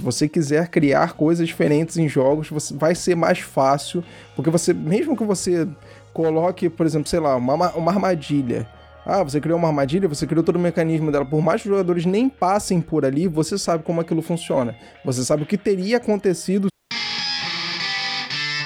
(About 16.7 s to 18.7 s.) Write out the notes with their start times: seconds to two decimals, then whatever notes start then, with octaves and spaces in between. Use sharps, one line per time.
16.91 A#3 G#4
17.18 E2 G#5
17.43 E3 F3
17.80 B3 G4
18.32 D3